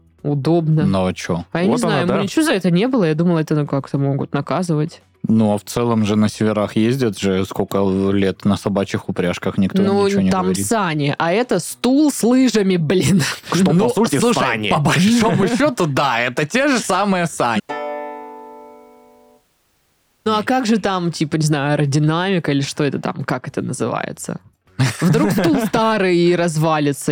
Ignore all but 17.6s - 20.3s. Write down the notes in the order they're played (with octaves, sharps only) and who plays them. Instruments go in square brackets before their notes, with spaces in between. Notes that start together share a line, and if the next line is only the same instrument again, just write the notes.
[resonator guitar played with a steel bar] B3 D4 A4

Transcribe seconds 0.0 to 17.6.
Удобно. Ну а что? А я не Вот знаю, она, ему да. ничего за это не было. Я думала, это ну, как-то могут наказывать. Ну, а в целом же на северах ездят же сколько лет на собачьих упряжках, никто ну, ничего не там говорит. сани, а это стул с лыжами, блин. Что, Ну, по сути, слушай, сани. по большому счету, да, это те же самые сани.